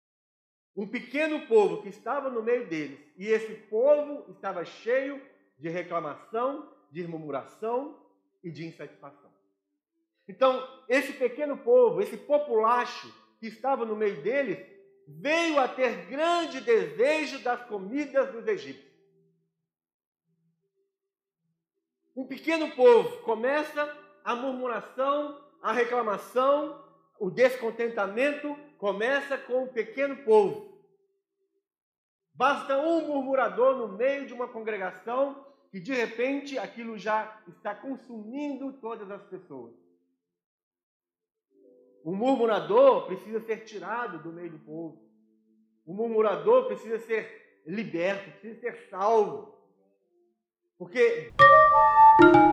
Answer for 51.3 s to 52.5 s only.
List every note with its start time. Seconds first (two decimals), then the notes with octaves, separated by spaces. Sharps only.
51.39 C#5 D6 A#6
51.51 D#5
51.73 A5
52.19 D#4 F4 F6
52.34 G#5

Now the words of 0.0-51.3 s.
um pequeno povo que estava no meio deles, e esse povo estava cheio de reclamação, de murmuração e de insatisfação. Então, esse pequeno povo, esse populacho que estava no meio deles, veio a ter grande desejo das comidas dos egípcios. Um pequeno povo começa a murmuração, a reclamação, o descontentamento começa com um pequeno povo. Basta um murmurador no meio de uma congregação que de repente aquilo já está consumindo todas as pessoas. O murmurador precisa ser tirado do meio do povo. O murmurador precisa ser liberto, precisa ser salvo. Porque